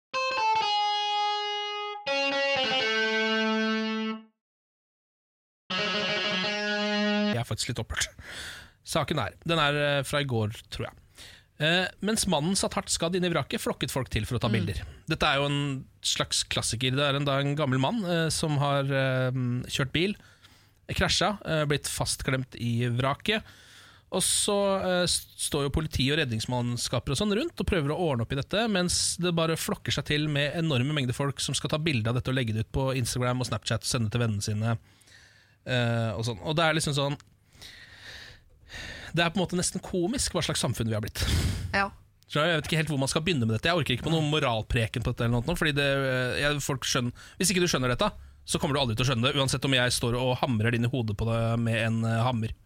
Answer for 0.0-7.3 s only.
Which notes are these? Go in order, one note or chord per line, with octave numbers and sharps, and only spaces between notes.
C5
C5
A4
A4
G#4
C#4
C#4
C4
A3
C4
A3
F#3
G#3
F#3
G#3
F#3
G#3
F#3
G#3
F#3
G#3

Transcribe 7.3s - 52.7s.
jeg faktisk litt opprørt. Saken er Den er eh, fra i går, tror jeg. Eh, mens mannen satt hardt skadd inne i vraket, flokket folk til for å ta bilder. Dette er jo en slags klassiker. Det er en, en gammel mann eh, som har eh, kjørt bil, krasja, blitt fastklemt i vraket. Og så uh, står jo politi og redningsmannskaper og sånn rundt og prøver å ordne opp i dette, mens det bare flokker seg til med enorme mengder folk som skal ta bilde av dette og legge det ut på Instagram og Snapchat og sende til vennene sine. Uh, og, sånn. og det er liksom sånn Det er på en måte nesten komisk hva slags samfunn vi har blitt. Ja. Jeg vet ikke helt hvor man skal begynne med dette. Jeg orker ikke på noen moralpreken på dette. eller noe, fordi det, eh, jeg, folk skjønner, Hvis ikke du skjønner dette, så kommer du aldri til å skjønne det, uansett om jeg står og hamrer det inn i hodet på deg med en hammer.